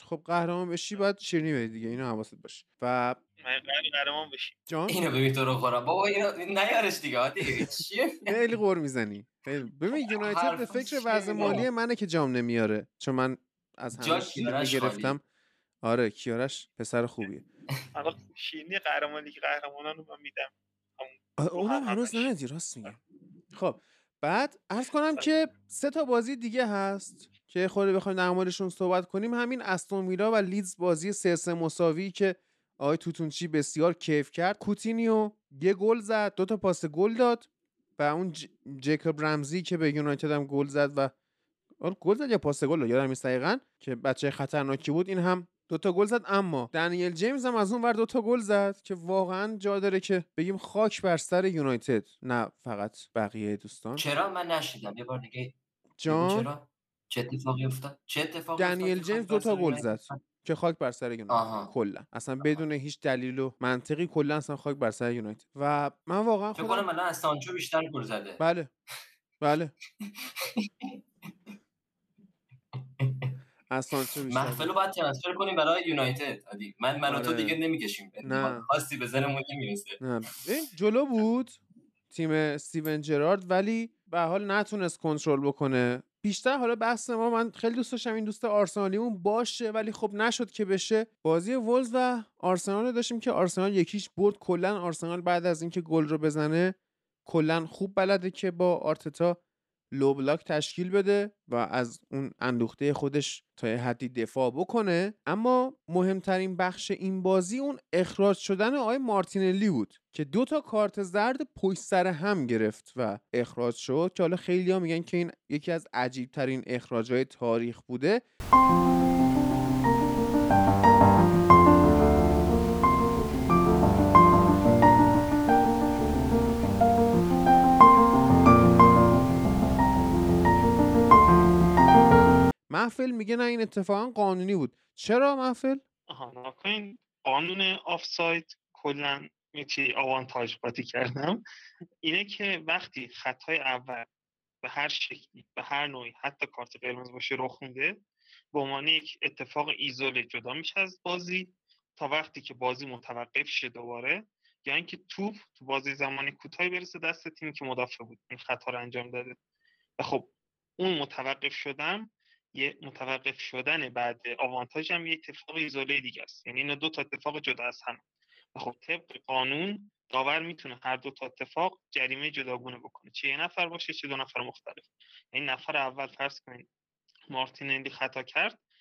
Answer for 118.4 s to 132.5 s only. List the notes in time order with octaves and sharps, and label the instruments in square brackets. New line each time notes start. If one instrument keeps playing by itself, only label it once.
[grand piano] C4 C6
F3
C4
C4
C3
D4
C3
C3
A#3 A#5
D4
A#3
D4
G2 G5
G2
A#3 A#5
G2
F3
F3
F2 C6
D4
D2
D2
F3
F3
A#3
A#3
C3 C6
A#3
D2
C3
F3 D6
D2
G2
D4
F3 C6
G2
D4
A#2
D4 A#5
D4
D4
D4
A#3 G5
A#3
D4
D2
C3
A#3
A#3
G2
A#3 F5
A#3
F3
C4
C4 G5
C4
A#3 C6
A#3
C3
F2
A#2 D6
F3
A#3 C6
A#2
C3
F3
C2
C2
C4 A#5
F2
F3
F2
A#2 A#5
A#3
D4
A#3
D2 C6
F3
F3
F3
C3 A#5
G5
A#3
F2 A#4
C3